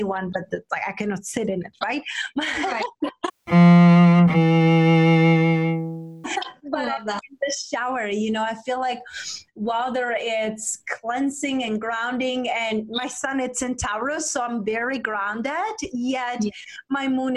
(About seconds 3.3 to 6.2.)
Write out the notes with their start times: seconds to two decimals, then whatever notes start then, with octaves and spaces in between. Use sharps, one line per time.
3.49 F3
4.29 E3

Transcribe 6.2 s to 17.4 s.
but in the shower you know i feel like whether it's cleansing and grounding and my sun it's in taurus so i'm very grounded yet yeah my moon